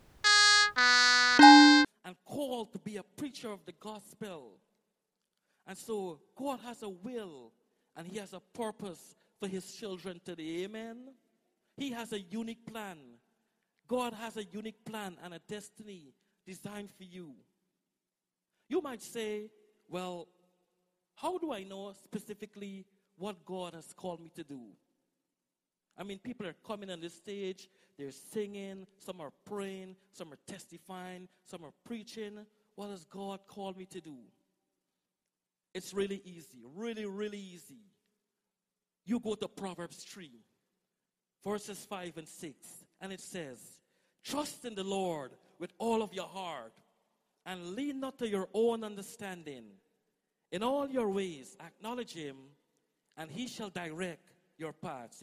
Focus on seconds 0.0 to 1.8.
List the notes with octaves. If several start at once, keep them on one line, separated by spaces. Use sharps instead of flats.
G#4
B3
D4 C5 G#5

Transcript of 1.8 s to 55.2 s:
And called to be a preacher of the gospel. And so God has a will and he has a purpose for his children today. Amen. He has a unique plan. God has a unique plan and a destiny designed for you. You might say, well, how do I know specifically what God has called me to do? I mean, people are coming on the stage, they're singing, some are praying, some are testifying, some are preaching. What has God called me to do? It's really easy, really, really easy. You go to Proverbs 3, verses 5 and 6, and it says, Trust in the Lord with all of your heart, and lean not to your own understanding. In all your ways, acknowledge him, and he shall direct your paths.